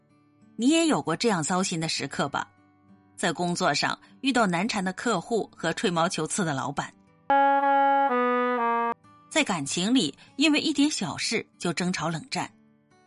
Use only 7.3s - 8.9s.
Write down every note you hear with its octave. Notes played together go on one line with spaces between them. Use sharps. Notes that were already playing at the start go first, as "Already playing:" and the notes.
Already playing: C#4
C#4
B3
A#3